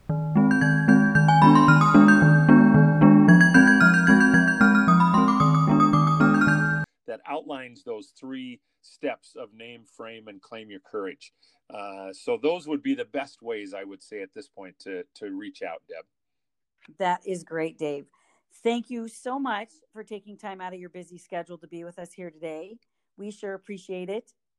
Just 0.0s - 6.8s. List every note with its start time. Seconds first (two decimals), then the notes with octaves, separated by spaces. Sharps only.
0.09 D#3
0.36 G#3 C4
0.51 G6
0.61 D#3 G#6
0.88 G#3 C4 G6
1.15 D#3 G6
1.28 G#5
1.42 G#3 B3 D4 B5
1.55 C6
1.68 D#3 F6
1.81 D#6
1.94 G#3 B3 D4
2.08 G6
2.22 D#3
2.48 G#3 B3 D4
2.74 D#3
3.01 G#3 B3 D4
3.28 F3 G#6
3.41 G#6
3.54 G#3 C4 G6
3.67 G#6
3.81 F3 F6
3.94 G6
4.07 G#3 C4 G#6
4.20 G6
4.34 F3 G#6
4.48 G6
4.61 G#3 C4 F6
4.75 F6
4.88 F3 D#6
5.00 B5
5.14 G#3 C4 C6
5.28 D6
5.40 D#3 D#6
5.55 D#6
5.67 G#3 B3 D4
5.80 D#6
5.93 D#3 D6
6.07 D#6
6.20 G#3 B3 D4 F6
6.34 G6
6.41 F6
6.47 D#3 G6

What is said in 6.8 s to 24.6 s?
that outlines those three steps of name, frame, and claim your courage. Uh, so those would be the best ways I would say at this point to to reach out, Deb. That is great, Dave. Thank you so much for taking time out of your busy schedule to be with us here today. We sure appreciate it.